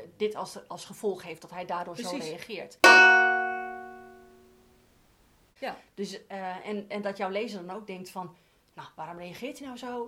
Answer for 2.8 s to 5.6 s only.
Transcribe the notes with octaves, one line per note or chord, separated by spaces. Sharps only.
A#3 F#4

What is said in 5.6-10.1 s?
Ja. Dus, eh, en, en dat jouw lezer dan ook denkt van, nou, waarom reageert hij nou zo?